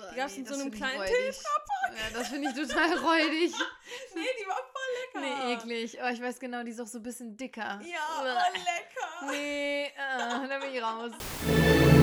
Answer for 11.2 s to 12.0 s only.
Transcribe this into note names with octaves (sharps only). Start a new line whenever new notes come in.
D#2 C#3 E3 A4 A5